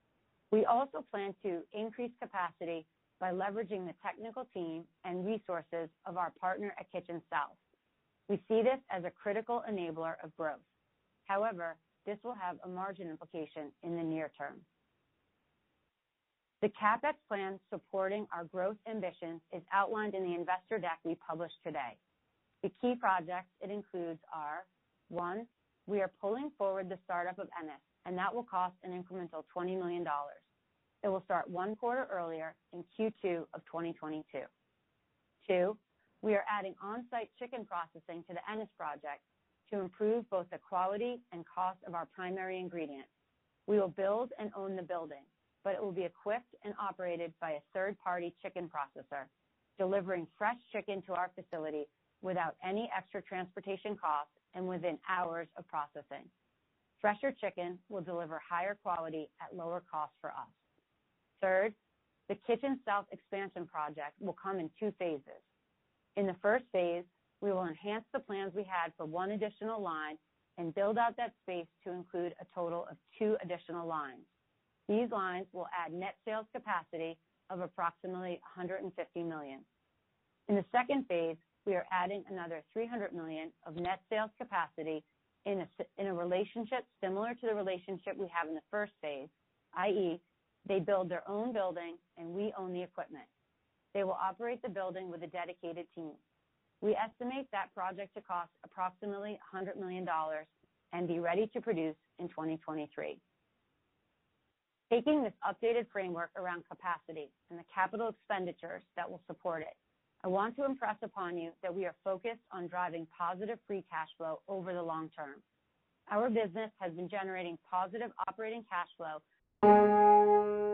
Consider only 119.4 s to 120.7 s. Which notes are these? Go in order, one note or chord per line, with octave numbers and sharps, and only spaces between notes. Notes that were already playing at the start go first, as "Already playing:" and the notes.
G#3 G#4